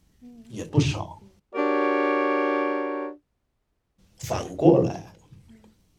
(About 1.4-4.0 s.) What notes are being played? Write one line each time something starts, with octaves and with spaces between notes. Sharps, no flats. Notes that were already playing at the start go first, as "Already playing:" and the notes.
D4 F#4 G4 A#4 C#5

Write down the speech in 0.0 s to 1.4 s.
也不少，